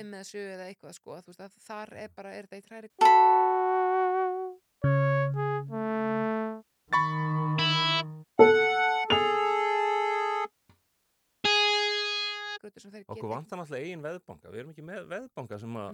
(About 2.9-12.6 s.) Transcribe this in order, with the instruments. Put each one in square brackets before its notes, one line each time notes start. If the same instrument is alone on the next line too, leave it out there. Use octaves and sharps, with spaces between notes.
[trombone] F#4 [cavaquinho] A4 B5
[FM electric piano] C#3 [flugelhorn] C#5
[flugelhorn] G#4
A3
[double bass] D#3 [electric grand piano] B5 C#6 A6
[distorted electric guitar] E4
[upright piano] A4 [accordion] F#5
[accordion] G#4 A4 [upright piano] F7
[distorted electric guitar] G#4